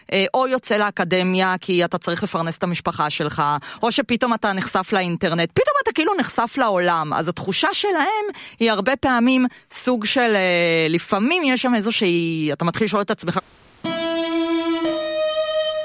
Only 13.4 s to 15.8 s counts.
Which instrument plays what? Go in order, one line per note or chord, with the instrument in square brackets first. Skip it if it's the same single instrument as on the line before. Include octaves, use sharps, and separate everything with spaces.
[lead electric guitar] E4
D#5